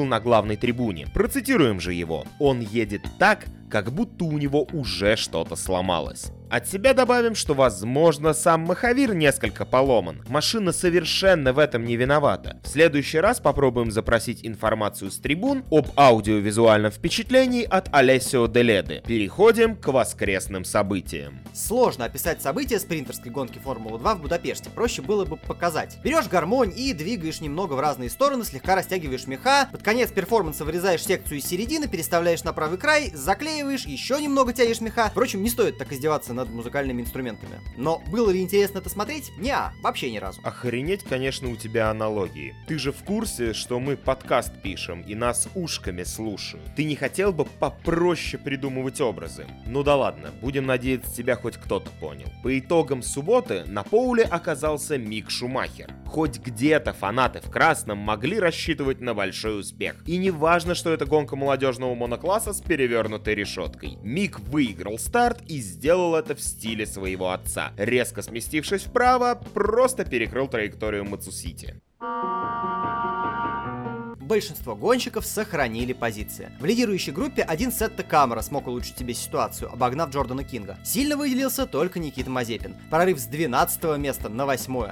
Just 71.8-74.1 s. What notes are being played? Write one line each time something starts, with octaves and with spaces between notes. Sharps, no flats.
A#3 B3
F#3
C#2
F#3
C#2
F#3
C#2
C#2
B2
A#3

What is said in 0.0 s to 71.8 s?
на главной трибуне. Процитируем же его. Он едет так, как будто у него уже что-то сломалось. От себя добавим, что возможно сам Махавир несколько поломан. Машина совершенно в этом не виновата. В следующий раз попробуем запросить информацию с трибун об аудиовизуальном впечатлении от Алессио Деледы. Переходим к воскресным событиям. Сложно описать события спринтерской гонки Формулы-2 в Будапеште. Проще было бы показать. Берешь гармонь и двигаешь немного в разные стороны, слегка растягиваешь меха, под конец перформанса вырезаешь секцию из середины, переставляешь на правый край, заклеиваешь, еще немного тянешь меха. Впрочем, не стоит так издеваться над музыкальными инструментами. Но было ли интересно это смотреть? Не, вообще ни разу. Охренеть, конечно, у тебя аналогии. Ты же в курсе, что мы подкаст пишем и нас ушками слушают. Ты не хотел бы попроще придумывать образы? Ну да ладно, будем надеяться, тебя хоть кто-то понял. По итогам субботы на Поуле оказался Мик Шумахер. Хоть где-то фанаты в красном могли рассчитывать на большой успех. И не важно, что это гонка молодежного монокласса с перевернутой решеткой. Мик выиграл старт и сделал это чемпионата в стиле своего отца. Резко сместившись вправо, просто перекрыл траекторию Мацусити.